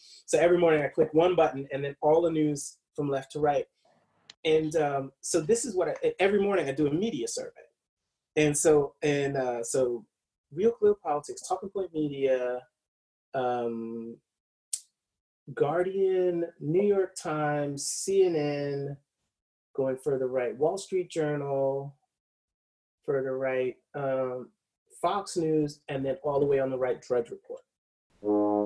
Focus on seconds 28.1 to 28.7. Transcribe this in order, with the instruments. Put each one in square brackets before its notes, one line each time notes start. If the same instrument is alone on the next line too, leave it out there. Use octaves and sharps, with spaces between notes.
[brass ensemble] G#2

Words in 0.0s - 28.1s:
So every morning I click one button and then all the news from left to right. And um, so this is what I, every morning I do a media survey. And so and uh, so Real Clear Politics Talking Points Memo um, Guardian, New York Times, CNN, going further right, Wall Street Journal, further right, um, Fox News, and then all the way on the right, Drudge Report.